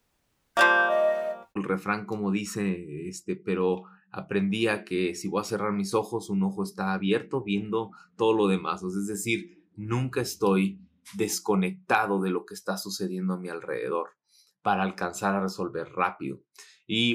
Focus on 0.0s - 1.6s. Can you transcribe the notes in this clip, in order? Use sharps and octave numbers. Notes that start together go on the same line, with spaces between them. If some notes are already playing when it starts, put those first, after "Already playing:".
F3 G3 A#3 G6
D#5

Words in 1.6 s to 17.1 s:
el refrán como dice, este, pero aprendí a que si voy a cerrar mis ojos, un ojo está abierto viendo todo lo demás. Es decir, nunca estoy desconectado de lo que está sucediendo a mi alrededor para alcanzar a resolver rápido. Y